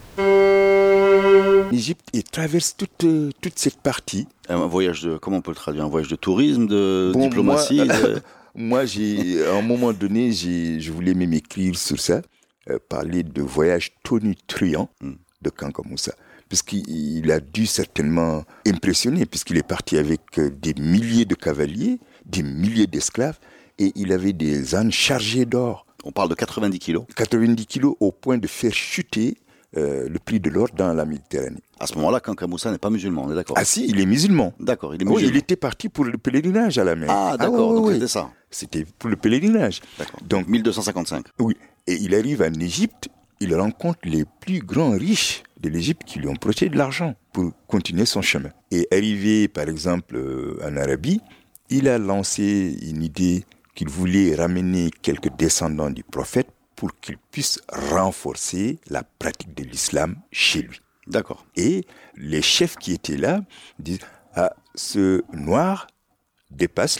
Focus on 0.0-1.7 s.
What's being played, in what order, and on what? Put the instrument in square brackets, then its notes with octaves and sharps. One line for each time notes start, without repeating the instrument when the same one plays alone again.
[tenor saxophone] G3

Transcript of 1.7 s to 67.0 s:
Égypte et traverse toute, euh, toute cette partie. Un voyage de, comment on peut le traduire? Un voyage de tourisme, de diplomatie Moi, j'ai, à un moment donné, j'ai, je voulais même écrire sur ça, euh, parler de voyage tonitruant hmm. de Kankamoussa puisqu'il a dû certainement impressionner, puisqu'il est parti avec euh, des milliers de cavaliers, des milliers d'esclaves, et il avait des ânes chargés d'or. On parle de 90 kilos 90 kilos au point de faire chuter euh, le prix de l'or dans la Méditerranée. À ce moment-là, Kankamoussa n'est pas musulman, on est d'accord Ah si, il est musulman. D'accord, il est musulman. Oui, il était parti pour le pèlerinage à la mer. Ah d'accord, donc c'était ça. C'était pour le pèlerinage. D'accord. Donc 1255. Oui, et il arrive en Égypte, il rencontre les plus grands riches de l'Égypte qui lui ont prêté de l'argent pour continuer son chemin. Et arrivé, par exemple, euh, en Arabie, il a lancé une idée qu'il voulait ramener quelques descendants du prophète pour qu'il puisse renforcer la pratique de l'islam chez lui. D'accord. Et les chefs qui étaient là disent, ah, ce noir dépasse